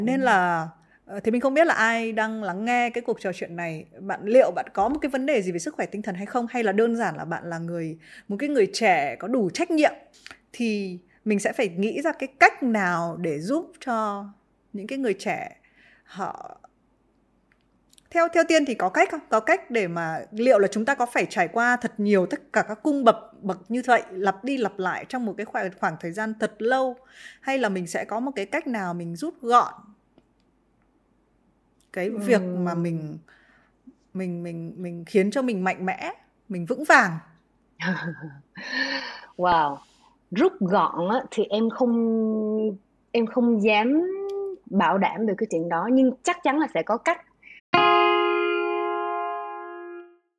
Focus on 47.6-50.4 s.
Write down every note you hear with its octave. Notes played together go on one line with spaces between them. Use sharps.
F4 G#4